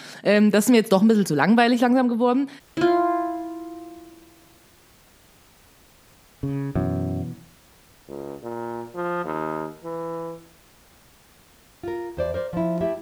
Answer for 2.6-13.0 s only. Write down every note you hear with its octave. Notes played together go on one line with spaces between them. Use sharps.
E4 F4
C#3
F#2 B2 E3
C#2
A#2
F3
D#2
E3
F4 A#4
E2 C5 D5
A#4 C5 D5
F3 E4
A3 E4 G4 E5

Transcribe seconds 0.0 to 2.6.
Ähm, das ist mir jetzt doch ein bisschen zu langweilig langsam geworden.